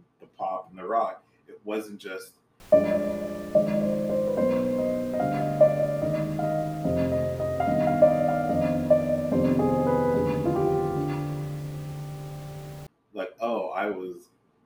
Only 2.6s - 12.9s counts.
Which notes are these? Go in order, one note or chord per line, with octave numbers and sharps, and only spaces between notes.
G2 F3 G#3 D4 D5
G#1 G#2 F3 D5
C5
C5
B4
B1 B2 B3 C5
D#5
D#5
D2 D3 G3 D4 F5
D#5
D5
D#5
D#2 D#3 G#3 D#5
F5
D#5
F1 F2 C3 D#5
D#5
D#5
F5
G2 D#3 B3 D#5
F5
D5
D#5
F5
F2 D#3 B3 D4 D#5
D5
F2 C3 D#3 B3 D4 C5
G#4
B4
F1 D#2 D3 G#4
F4
G4
D3